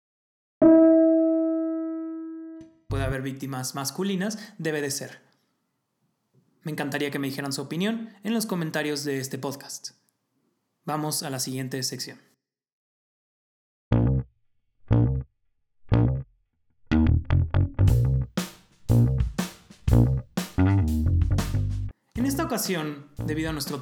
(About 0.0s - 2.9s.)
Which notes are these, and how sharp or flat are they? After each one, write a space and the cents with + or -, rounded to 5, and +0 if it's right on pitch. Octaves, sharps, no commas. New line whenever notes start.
E4 -30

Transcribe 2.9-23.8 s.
puede haber víctimas masculinas, debe de ser. Me encantaría que me dijeran su opinión en los comentarios de este podcast. Vamos a la siguiente sección. En esta ocasión, debido a nuestro